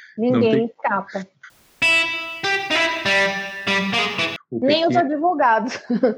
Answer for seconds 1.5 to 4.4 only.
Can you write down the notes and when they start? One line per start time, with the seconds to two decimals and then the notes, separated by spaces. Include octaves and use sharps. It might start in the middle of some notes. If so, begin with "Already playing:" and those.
1.82 E4
2.44 G4
2.71 D#4
2.75 E4
3.06 G3
3.67 G3
3.93 A#3
3.98 G#3
4.19 E3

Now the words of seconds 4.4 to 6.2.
Pequeno, Nem os advogados.